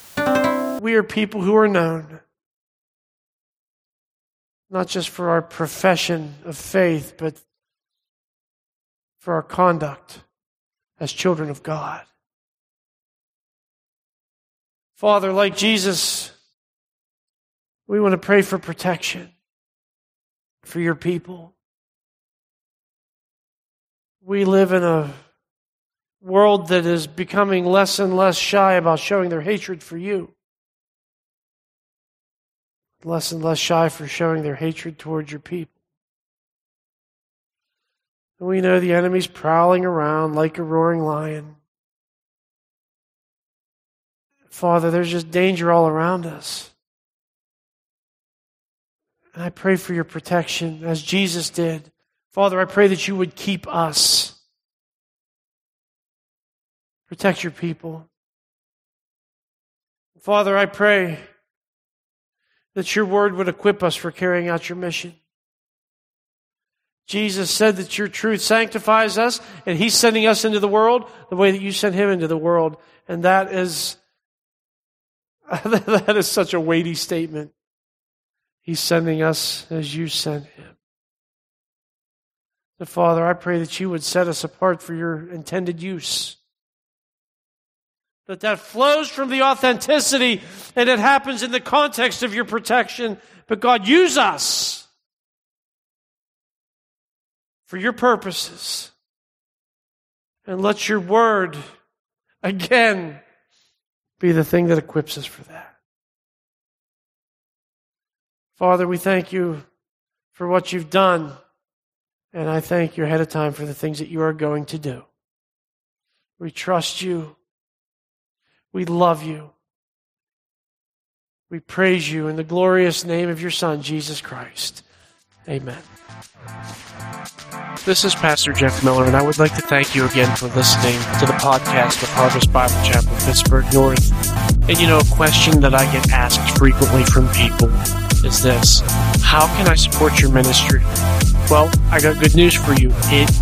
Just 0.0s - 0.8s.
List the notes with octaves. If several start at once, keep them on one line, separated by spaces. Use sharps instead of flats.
D4
C4
C5
E4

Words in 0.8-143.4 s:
we are people who are known, not just for our profession of faith, but for our conduct as children of God. Father, like Jesus, we want to pray for protection for your people. We live in a world that is becoming less and less shy about showing their hatred for you. Less and less shy for showing their hatred towards your people. And we know the enemy's prowling around like a roaring lion. Father, there's just danger all around us. And I pray for your protection as Jesus did. Father, I pray that you would keep us. Protect your people. Father, I pray that your word would equip us for carrying out your mission. Jesus said that your truth sanctifies us, and He's sending us into the world the way that you sent Him into the world. And that is, that is such a weighty statement. He's sending us as you sent Him. So, Father, I pray that you would set us apart for your intended use. That that flows from the authenticity and it happens in the context of your protection. But God, use us for your purposes. And let your word, again, be the thing that equips us for that. Father, we thank you for what you've done. And I thank you ahead of time for the things that you are going to do. We trust you. We love you. We praise you in the glorious name of your Son, Jesus Christ. Amen. This is Pastor Jeff Miller, and I would like to thank you again for listening to the podcast of Harvest Bible Chapel, Pittsburgh North. And you know, a question that I get asked frequently from people is this How can I support your ministry? Well, I got good news for you. It